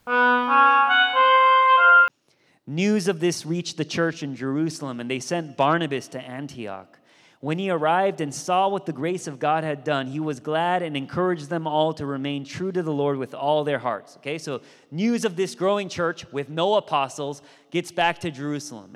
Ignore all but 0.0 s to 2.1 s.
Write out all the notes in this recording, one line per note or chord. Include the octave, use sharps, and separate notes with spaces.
B3
C#4
F#5
C5
F5